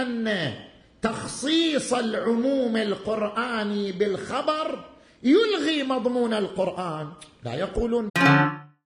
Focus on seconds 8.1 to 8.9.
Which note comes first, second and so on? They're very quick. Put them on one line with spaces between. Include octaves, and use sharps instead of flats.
F3 C#4 D3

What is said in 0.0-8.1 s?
أن تخصيص العموم القراني بالخبر يلغي مضمون القرآن. لا يقولون